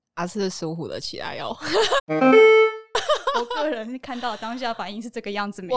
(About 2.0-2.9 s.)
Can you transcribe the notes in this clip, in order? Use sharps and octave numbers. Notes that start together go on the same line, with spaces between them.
D#3
C4
A4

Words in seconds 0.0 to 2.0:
阿是舒服的起来哦。